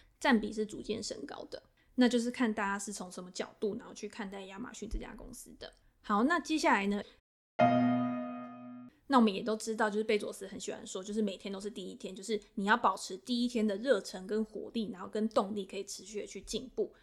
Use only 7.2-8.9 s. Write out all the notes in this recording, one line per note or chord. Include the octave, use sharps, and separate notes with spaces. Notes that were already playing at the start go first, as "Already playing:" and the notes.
B2 D#5 F5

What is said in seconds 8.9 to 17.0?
那我们也都知道，就是贝佐斯很喜欢说，就是每天都是第一天，就是你要保持第一天的热忱跟活力，然后跟动力可以持续的去进步。